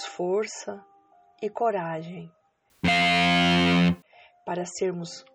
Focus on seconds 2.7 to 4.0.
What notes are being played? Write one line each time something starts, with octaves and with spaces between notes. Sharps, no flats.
F2 F5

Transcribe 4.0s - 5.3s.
para sermos